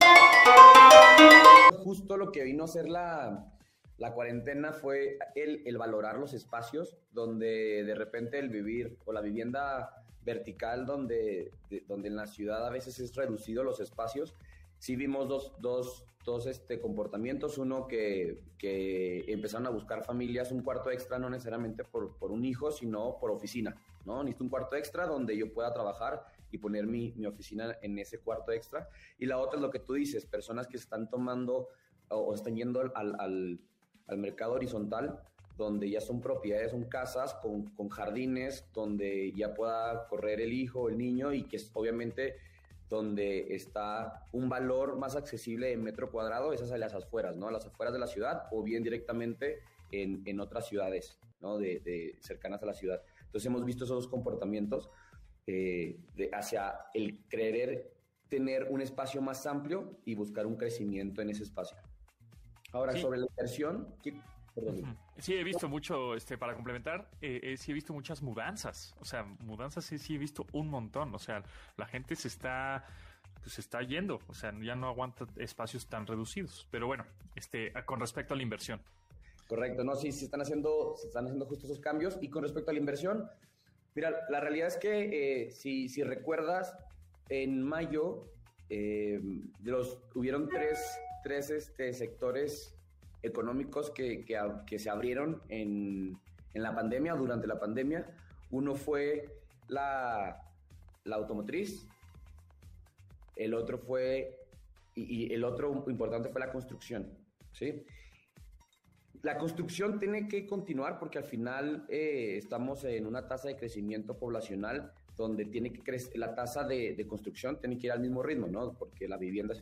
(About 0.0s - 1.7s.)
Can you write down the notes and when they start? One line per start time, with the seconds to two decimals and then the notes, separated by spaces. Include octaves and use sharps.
0.01 F4
0.16 C#6
0.33 B5
0.45 B3
0.57 C5
0.75 C4
0.91 D#5
1.02 B5
1.18 D#4
1.31 B5
1.44 C5
1.56 C#6